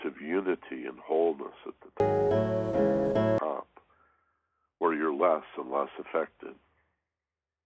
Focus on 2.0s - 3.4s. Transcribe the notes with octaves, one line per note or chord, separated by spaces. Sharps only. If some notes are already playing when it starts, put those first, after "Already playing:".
Already playing: G#2 D#3 F#3 G#4
A2 F#3 E4
D#2 C#3 E3 G#3
A2 F#3 E4